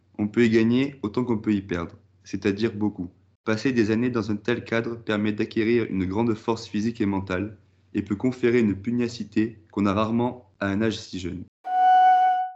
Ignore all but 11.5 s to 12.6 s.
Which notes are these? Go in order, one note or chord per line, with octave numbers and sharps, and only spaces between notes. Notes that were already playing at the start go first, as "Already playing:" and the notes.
F#5